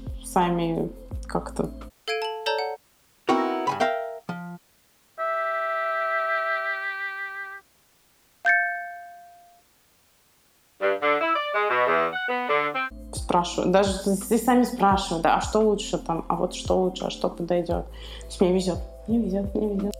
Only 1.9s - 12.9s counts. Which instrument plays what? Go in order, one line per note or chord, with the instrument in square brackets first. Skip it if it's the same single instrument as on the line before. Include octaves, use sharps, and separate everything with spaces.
[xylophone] A4 F5 G#6 D7 D#7
A5 F#7
A4 C#5 D5 A5 A#5 G6
F#5
[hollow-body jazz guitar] B3 C4 D#4 E4 F#4 A#4
G2 G#5 B5
A#4 E5 F5 G5
F3
[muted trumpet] G4 [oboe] E5
[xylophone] F5 G6 A6 C#7
[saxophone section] G2
D3
E4
D5
G#3
B2
E2
F#5
B3
D3
C4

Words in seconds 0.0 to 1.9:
сами как-то